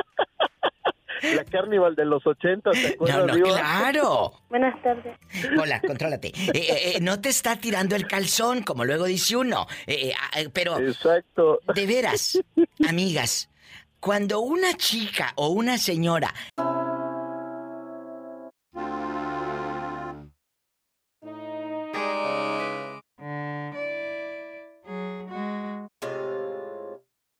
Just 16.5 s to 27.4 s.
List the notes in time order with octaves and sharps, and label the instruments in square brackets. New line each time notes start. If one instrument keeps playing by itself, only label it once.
[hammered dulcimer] C3 C#4 E4
[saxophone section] D2 [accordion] C4 F4
[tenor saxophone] A2 [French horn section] D#4
[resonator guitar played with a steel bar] G3 D5 [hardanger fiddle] G#3 D6 [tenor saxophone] G#4
[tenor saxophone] C#3
[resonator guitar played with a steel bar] E4 B4
[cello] D3
E4 D5
F#3 G#4
G#3 F#4
[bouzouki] A2 C3 G#3 F4